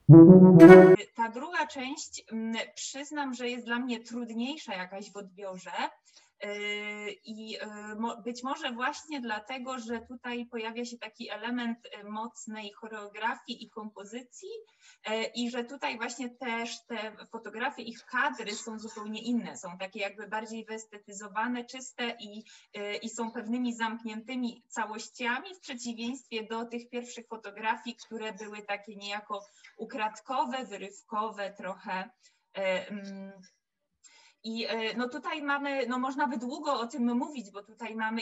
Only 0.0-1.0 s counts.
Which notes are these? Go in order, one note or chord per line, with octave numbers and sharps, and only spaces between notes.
D3
E3
F#3
F#3
E3
E4
F#3 F#4